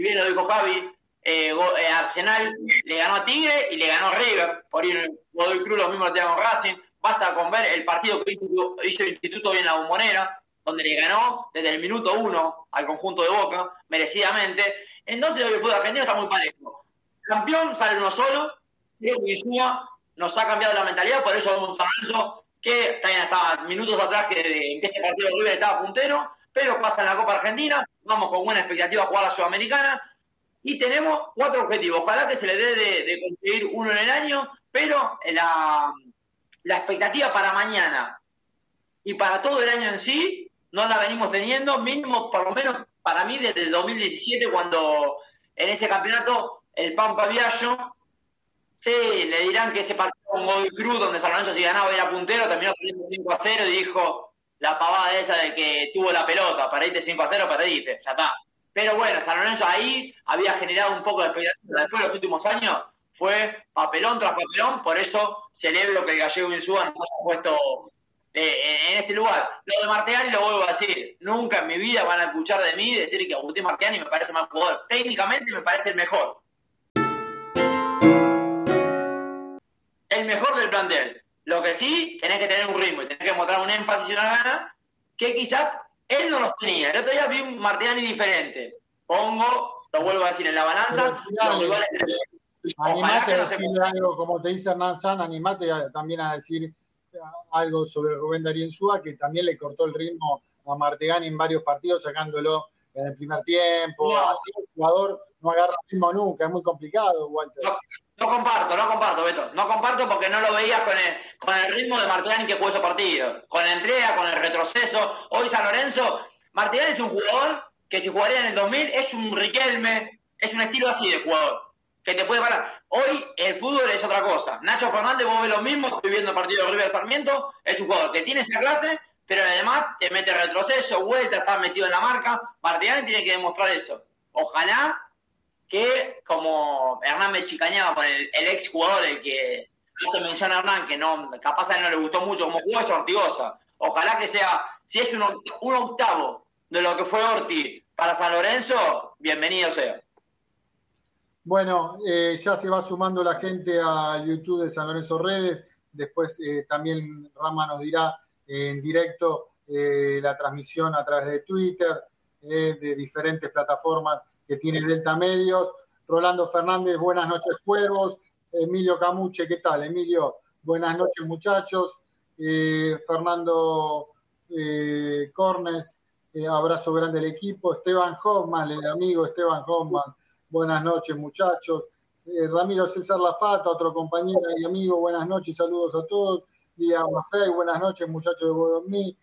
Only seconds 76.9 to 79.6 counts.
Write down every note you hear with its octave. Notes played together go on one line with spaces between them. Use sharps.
A4
C4 A4 A#4 C6
E3 C#5 F5
C#4 F#4 D#5